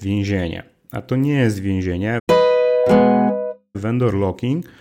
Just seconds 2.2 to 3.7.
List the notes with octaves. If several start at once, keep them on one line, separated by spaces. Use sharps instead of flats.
B4 D#5
B2 G#3 B3